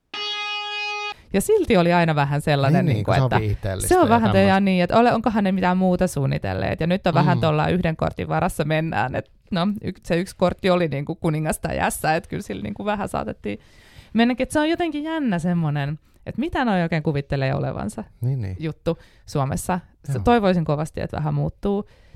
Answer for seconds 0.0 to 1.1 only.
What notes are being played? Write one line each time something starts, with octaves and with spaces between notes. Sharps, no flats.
G#4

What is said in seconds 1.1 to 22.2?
Ja silti oli aina vähän sellainen, niin, niin kuin, että se on vähän ja niin, että ole, onkohan ne mitään muuta suunnitelleet. Ja nyt on mm. vähän tuolla yhden kortin varassa mennään. Että no, se yksi kortti oli niin kuin kuningasta jässä, että kyllä sillä niin kuin vähän saatettiin mennäkin. Että se on jotenkin jännä semmoinen, että mitä noi oikein kuvittelee olevansa niin, niin. juttu Suomessa. Joo. Toivoisin kovasti, että vähän muuttuu.